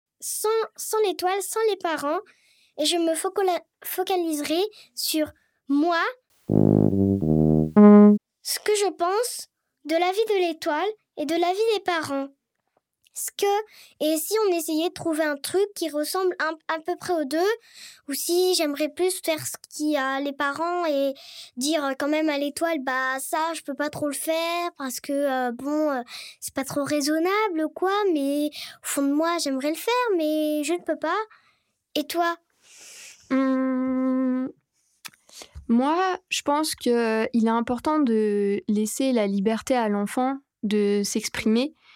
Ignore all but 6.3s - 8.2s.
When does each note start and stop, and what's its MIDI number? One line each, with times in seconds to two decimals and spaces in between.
6.49 6.88 32
6.91 7.14 43
7.22 7.62 39
7.76 8.12 56